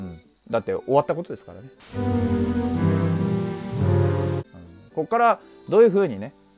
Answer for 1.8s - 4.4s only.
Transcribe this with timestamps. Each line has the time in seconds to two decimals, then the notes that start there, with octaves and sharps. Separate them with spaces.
1.91 F1 G2 A#3 B3
2.75 G2 D#3 E3 C4
3.15 A#2 G3
3.76 G2 C#3 F3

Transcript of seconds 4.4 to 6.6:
うん、ここからどういう風にね、